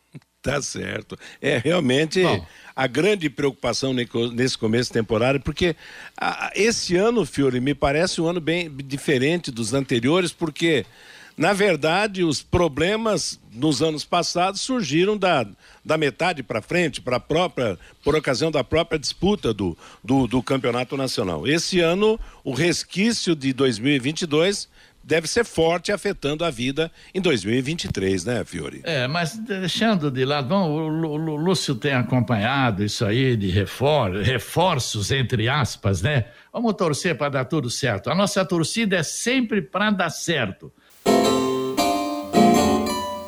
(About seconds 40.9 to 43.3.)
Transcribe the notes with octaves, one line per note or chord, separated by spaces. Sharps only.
C3 E3 A3 E4 F4 A#4
C3 G4 A4 C5
D4 D#4 C5 F5 G5 D6
A#2 D3 F3 G#3 A#3
D2 C#4 D4 F#4 C6
D5 B5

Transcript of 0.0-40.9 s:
Tá certo. É realmente Bom. a grande preocupação nesse começo de temporada, porque a, esse ano, Fiore, me parece um ano bem diferente dos anteriores, porque na verdade, os problemas nos anos passados surgiram da, da metade para frente, para própria, por ocasião da própria disputa do, do, do, campeonato nacional. Esse ano, o resquício de 2022 deve ser forte, afetando a vida em 2023, né, Fiore? É, mas deixando de lado, bom, o, Lúcio tem acompanhado isso aí de refor, reforços, entre aspas, né? Vamos torcer para dar tudo certo. A nossa torcida é sempre para dar certo.